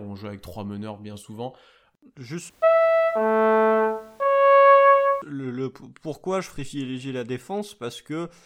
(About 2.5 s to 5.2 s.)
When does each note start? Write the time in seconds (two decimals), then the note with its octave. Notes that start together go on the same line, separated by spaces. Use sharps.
2.63 E5
3.17 A3
4.22 C#5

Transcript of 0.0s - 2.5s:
où on joue avec trois meneurs bien souvent. Juste